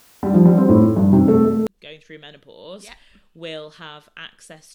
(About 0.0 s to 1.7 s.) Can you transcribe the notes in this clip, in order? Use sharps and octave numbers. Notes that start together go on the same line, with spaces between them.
G3
F3
G3
C4
A2
G2
C3
A3
A3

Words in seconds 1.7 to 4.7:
going through menopause Yeah. will have access